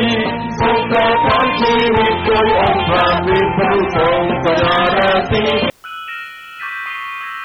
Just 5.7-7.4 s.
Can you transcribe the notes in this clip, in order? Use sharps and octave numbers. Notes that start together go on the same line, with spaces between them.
E6 F#6 D#7 F#7
F6 F#6 A#6 D7 E7
C#6 D6 G6 A6 B6 D#7
C#6 D#6 C7 G7
E6 G#6 A#6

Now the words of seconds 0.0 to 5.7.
ทรงประทานชีวิตโดยองค์พระวิญผู้ทรงสนาราศี